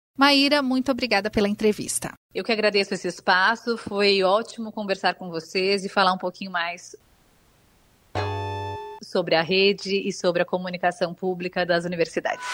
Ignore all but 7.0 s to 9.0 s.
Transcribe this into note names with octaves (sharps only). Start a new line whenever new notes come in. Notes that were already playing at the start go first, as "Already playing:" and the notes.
G2 F#4 G#4 G#5 A5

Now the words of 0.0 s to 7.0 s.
Maíra, muito obrigada pela entrevista. Eu que agradeço esse espaço, foi ótimo conversar com vocês e falar um pouquinho mais